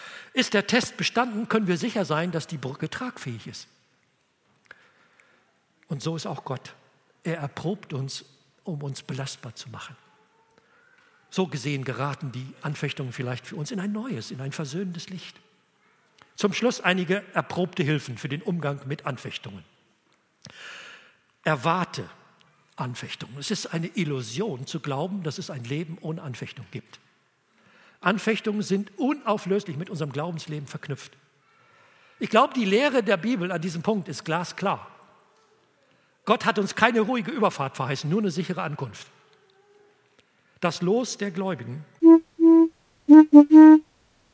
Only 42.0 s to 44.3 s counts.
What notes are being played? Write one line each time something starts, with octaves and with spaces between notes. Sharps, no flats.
E4
E4
D4
D#4
D4
D#4